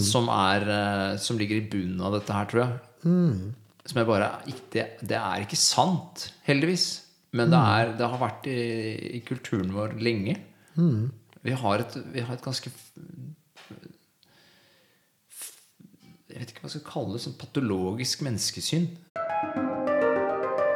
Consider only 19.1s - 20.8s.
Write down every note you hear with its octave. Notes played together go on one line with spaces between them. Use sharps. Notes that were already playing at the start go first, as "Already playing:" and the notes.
E5
G#5
D#4
C4
C5
D5
A#4
G4
D#5
C5
D5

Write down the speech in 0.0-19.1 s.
Som, er, øh, som ligger i bunnen av dette her, tror jeg. Mm. Som jeg bare ikke- det, det er ikke sant, heldigvis. Men det, Mm. er, det har vært i, i kulturen vår lenge. Mm. Vi, har et, vi har et ganske Jeg vet ikke hva jeg skal kalle det. Sånn patologisk menneskesyn.